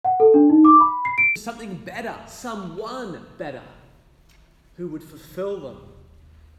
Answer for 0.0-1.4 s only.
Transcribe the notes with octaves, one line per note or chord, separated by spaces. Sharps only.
F#5
A4
D4
D#4
D6
B5
C7
D7